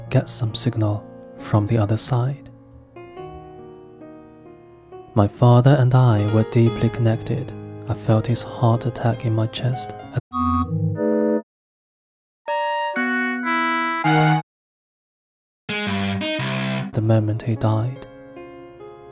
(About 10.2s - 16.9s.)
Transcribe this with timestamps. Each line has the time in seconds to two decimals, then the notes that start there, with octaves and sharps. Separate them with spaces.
10.33 F2 B3 C#6 D#6
10.64 G#2 D#3 E3
10.97 A3 D#4 G#4 B4 D5
12.48 D5 A#5
12.96 B3 F#4 F#6 C#7
13.45 E4
14.04 D#3 F5 F#5 G#5
15.69 G#3
15.87 G2
16.21 D#4
16.39 C2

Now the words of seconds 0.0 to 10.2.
get some signal from the other side. My father and I were deeply connected. I felt his heart attack in my chest at